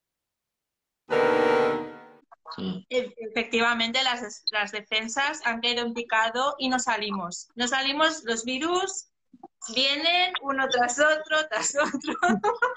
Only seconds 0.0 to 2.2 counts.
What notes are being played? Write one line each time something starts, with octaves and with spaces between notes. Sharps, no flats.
D#2 B2 D3 D#3 A#4 B4